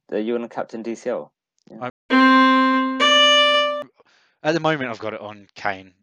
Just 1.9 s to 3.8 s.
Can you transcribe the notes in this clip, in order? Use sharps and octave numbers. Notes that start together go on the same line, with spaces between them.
C4
D5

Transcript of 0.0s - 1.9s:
Uh, you were going to captain DCL.